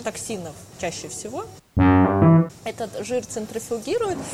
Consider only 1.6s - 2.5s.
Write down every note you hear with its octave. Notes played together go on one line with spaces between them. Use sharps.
F#2
G2
E3